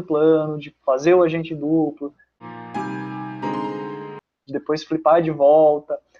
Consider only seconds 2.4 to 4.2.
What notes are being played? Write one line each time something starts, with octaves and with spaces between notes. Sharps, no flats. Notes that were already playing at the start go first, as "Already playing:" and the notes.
Already playing: A#2 F3 A#3 D#4 A#5
C3 D#3 G3 G#5
D3 G#3 C4 D#4 A#5
C6
A#5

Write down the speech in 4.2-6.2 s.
de depois flipar de volta,